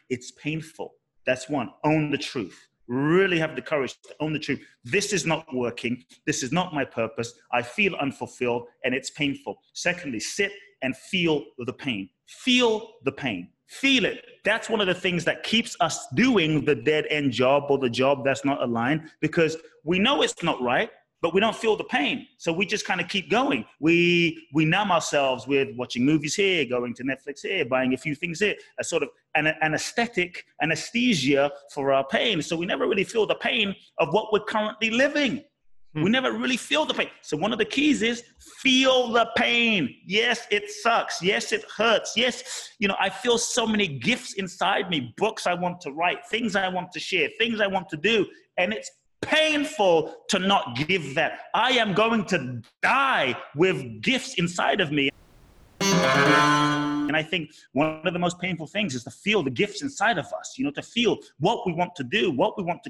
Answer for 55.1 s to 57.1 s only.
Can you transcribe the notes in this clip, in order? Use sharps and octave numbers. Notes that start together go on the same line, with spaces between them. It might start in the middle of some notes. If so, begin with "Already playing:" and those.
G3
F2
C3
C#3
D3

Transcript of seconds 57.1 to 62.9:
And I think one of the most painful things is to feel the gifts inside of us, you know, to feel what we want to do, what we want to